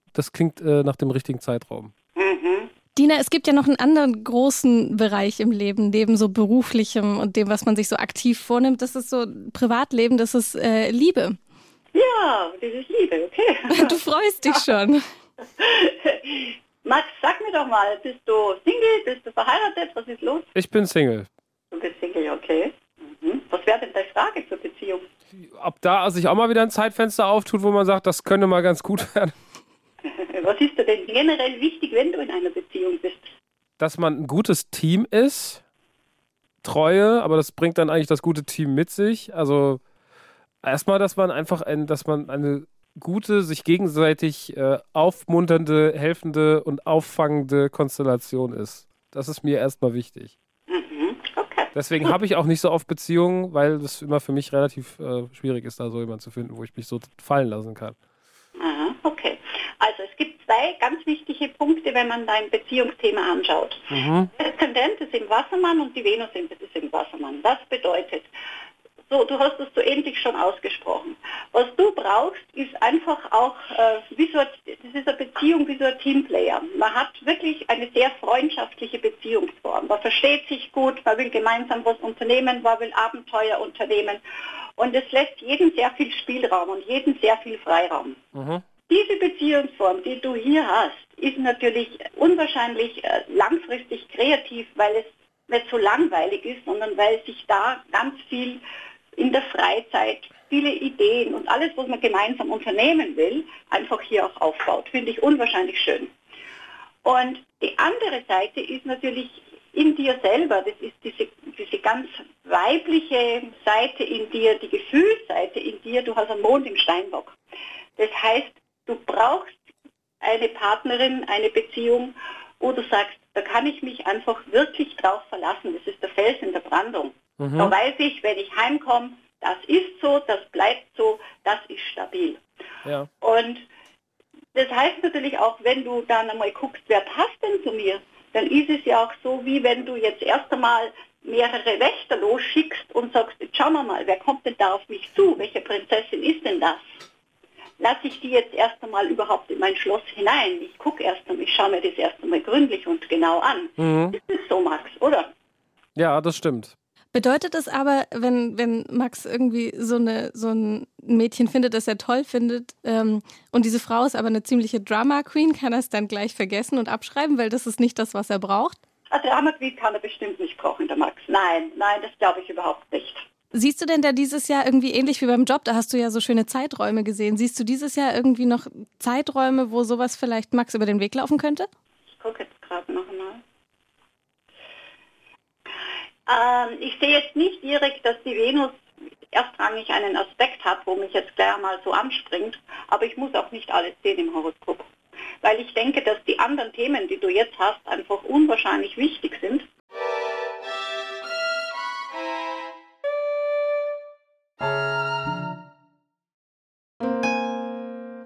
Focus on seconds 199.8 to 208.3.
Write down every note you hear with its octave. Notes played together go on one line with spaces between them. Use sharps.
G4 A#4 B4 D5 E5 A5
G4 E5 E6 A6
E5 F6
B5 C#6 F#6
E4 C5 E5 G#5 A#5 B5
D5
C#3 G#4 C#5 E5 A5 A#5 F6
D3 F3 D4
A#3 C4
G#5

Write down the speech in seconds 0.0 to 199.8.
Das klingt äh, nach dem richtigen Zeitraum. Mhm. Dina, es gibt ja noch einen anderen großen Bereich im Leben, neben so beruflichem und dem, was man sich so aktiv vornimmt. Das ist so Privatleben, das ist äh, Liebe. Ja, das ist Liebe, okay. Du freust dich schon. Max, sag mir doch mal, bist du Single, bist du verheiratet, was ist los? Ich bin Single. Du bist Single, okay. Mhm. Was wäre denn deine Frage zur Beziehung? Ob da sich auch mal wieder ein Zeitfenster auftut, wo man sagt, das könnte mal ganz gut werden. Was ist dir denn generell wichtig, wenn du in einer Beziehung bist? Dass man ein gutes Team ist, Treue, aber das bringt dann eigentlich das gute Team mit sich. Also erstmal, dass man einfach ein, dass man eine gute, sich gegenseitig äh, aufmunternde, helfende und auffangende Konstellation ist. Das ist mir erstmal wichtig. Mhm. Okay. Deswegen habe ich auch nicht so oft Beziehungen, weil es immer für mich relativ äh, schwierig ist, da so jemanden zu finden, wo ich mich so fallen lassen kann. Aha, okay. Also es gibt zwei ganz wichtige Punkte, wenn man dein Beziehungsthema anschaut. Mhm. Der Aszendent ist im Wassermann und die Venus ist im Wassermann. Das bedeutet, so, du hast es so ähnlich schon ausgesprochen. Was du brauchst, ist einfach auch, äh, wie so, das ist eine Beziehung wie so ein Teamplayer. Man hat wirklich eine sehr freundschaftliche Beziehungsform. Man versteht sich gut, man will gemeinsam was unternehmen, man will Abenteuer unternehmen. Und es lässt jedem sehr viel Spielraum und jedem sehr viel Freiraum. Mhm. Diese Beziehungsform, die du hier hast, ist natürlich unwahrscheinlich äh, langfristig kreativ, weil es nicht so langweilig ist, sondern weil sich da ganz viel in der Freizeit, viele Ideen und alles, was man gemeinsam unternehmen will, einfach hier auch aufbaut. Finde ich unwahrscheinlich schön. Und die andere Seite ist natürlich in dir selber, das ist diese, diese ganz weibliche Seite in dir, die Gefühlsseite in dir, du hast einen Mond im Steinbock. Das heißt, du brauchst eine Partnerin, eine Beziehung, wo du sagst, da kann ich mich einfach wirklich drauf verlassen. Das ist der Fels in der Brandung. Mhm. Da weiß ich, wenn ich heimkomme, das ist so, das bleibt so, das ist stabil. Ja. Und das heißt natürlich auch, wenn du dann einmal guckst, wer passt denn zu mir, dann ist es ja auch so, wie wenn du jetzt erst einmal mehrere Wächter losschickst und sagst, jetzt schauen wir mal, wer kommt denn da auf mich zu? Welche Prinzessin ist denn das? Lasse ich die jetzt erst einmal überhaupt in mein Schloss hinein? Ich gucke erst einmal, ich schaue mir das erst einmal gründlich und genau an. Mhm. Das ist so, Max, oder? Ja, das stimmt. Bedeutet es aber, wenn, wenn Max irgendwie so, eine, so ein Mädchen findet, das er toll findet, ähm, und diese Frau ist aber eine ziemliche Drama Queen, kann er es dann gleich vergessen und abschreiben, weil das ist nicht das, was er braucht? Also Drama Queen kann er bestimmt nicht brauchen, der Max. Nein, nein, das glaube ich überhaupt nicht. Siehst du denn da dieses Jahr irgendwie ähnlich wie beim Job? Da hast du ja so schöne Zeiträume gesehen. Siehst du dieses Jahr irgendwie noch Zeiträume, wo sowas vielleicht Max über den Weg laufen könnte? Ich gucke jetzt gerade noch einmal. Ähm, ich sehe jetzt nicht direkt, dass die Venus erstrangig einen Aspekt hat, wo mich jetzt gleich mal so anspringt, aber ich muss auch nicht alles sehen im Horoskop. Weil ich denke, dass die anderen Themen, die du jetzt hast, einfach unwahrscheinlich wichtig sind,